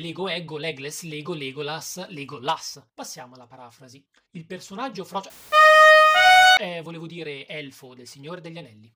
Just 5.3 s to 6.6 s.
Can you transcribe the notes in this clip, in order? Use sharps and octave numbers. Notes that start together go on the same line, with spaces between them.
D#5
F#5